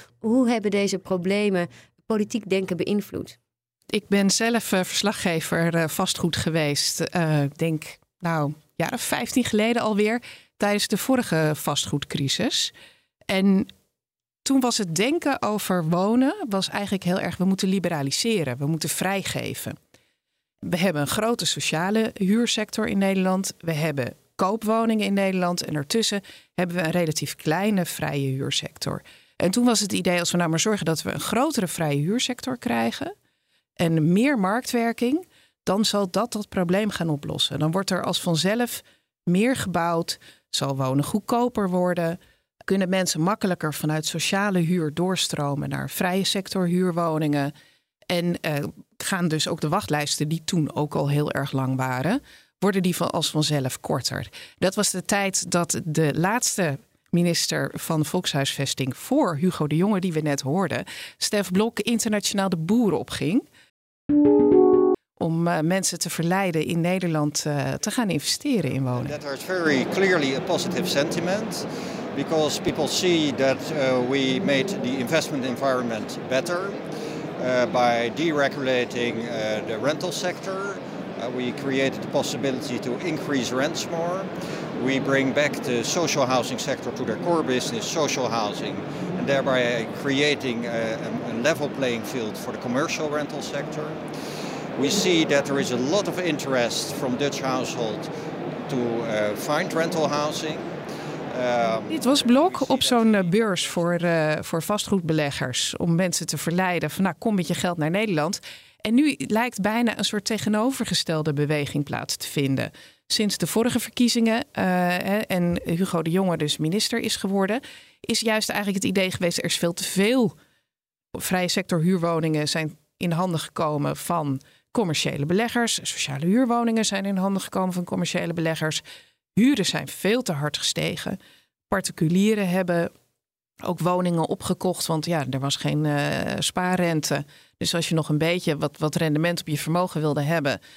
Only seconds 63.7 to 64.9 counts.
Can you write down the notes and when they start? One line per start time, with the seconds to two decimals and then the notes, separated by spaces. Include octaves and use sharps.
64.09 D4
64.25 G#4
64.39 B3
64.52 F#4
64.73 G4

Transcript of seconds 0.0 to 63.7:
Hoe hebben deze problemen politiek denken beïnvloed? Ik ben zelf uh, verslaggever uh, vastgoed geweest. Ik denk, nou, jaren 15 geleden alweer tijdens de vorige vastgoedcrisis. En toen was het denken over wonen was eigenlijk heel erg, we moeten liberaliseren, we moeten vrijgeven. We hebben een grote sociale huursector in Nederland. We hebben koopwoningen in Nederland. En ertussen hebben we een relatief kleine vrije huursector. En toen was het idee, als we nou maar zorgen dat we een grotere vrije huursector krijgen en meer marktwerking, dan zal dat dat probleem gaan oplossen. Dan wordt er als vanzelf meer gebouwd, zal wonen goedkoper worden, kunnen mensen makkelijker vanuit sociale huur doorstromen naar vrije sector huurwoningen. En uh, gaan dus ook de wachtlijsten, die toen ook al heel erg lang waren, worden die van als vanzelf korter. Dat was de tijd dat de laatste minister van Volkshuisvesting voor Hugo de Jonge, die we net hoorden, Stef Blok, internationaal de boeren opging